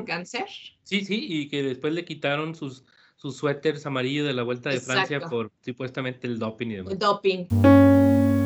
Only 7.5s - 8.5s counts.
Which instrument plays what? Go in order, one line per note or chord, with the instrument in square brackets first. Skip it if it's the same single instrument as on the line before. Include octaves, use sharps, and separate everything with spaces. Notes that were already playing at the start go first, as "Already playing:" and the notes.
Already playing: [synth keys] G2 A#3
[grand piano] C#4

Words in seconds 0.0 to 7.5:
cáncer? Sí, sí, y que después le quitaron sus, sus suéteres amarillos de la Vuelta de Francia por supuestamente el doping y demás. El doping,